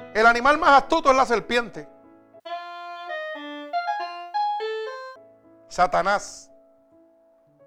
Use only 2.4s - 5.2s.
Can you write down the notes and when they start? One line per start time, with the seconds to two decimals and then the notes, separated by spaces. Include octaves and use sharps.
2.46 F4
3.09 D#5
3.35 D4
3.73 F5
3.87 G#5
3.99 F4
4.34 G#5
4.60 A4
4.86 C5